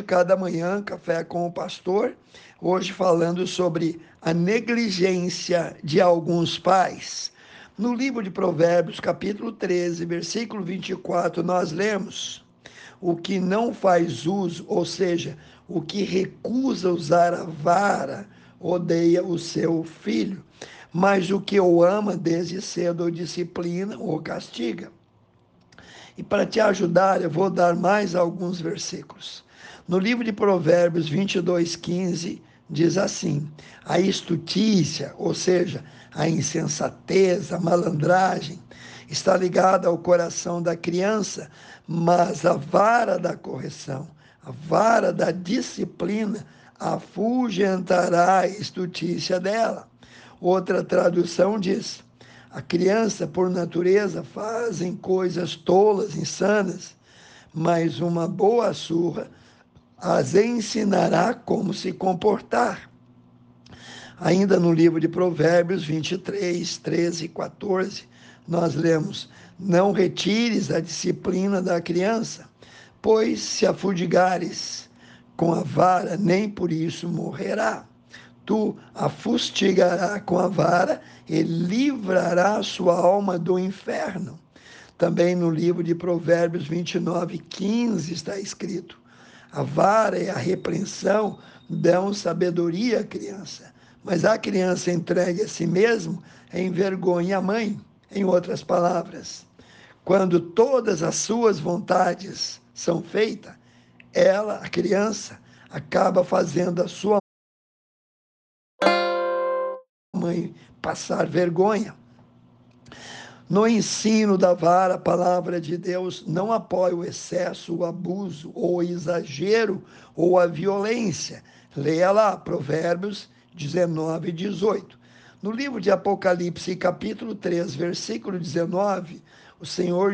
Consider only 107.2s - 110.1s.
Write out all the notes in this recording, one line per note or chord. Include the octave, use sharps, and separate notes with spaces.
G3 F4 C5